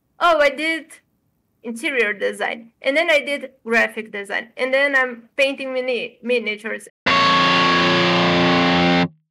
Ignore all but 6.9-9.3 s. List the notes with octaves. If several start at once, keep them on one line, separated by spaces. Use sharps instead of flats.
F2 C#5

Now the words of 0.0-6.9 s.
oh i did interior design. And then i did graphic design. And then i'm painting mini miniatures.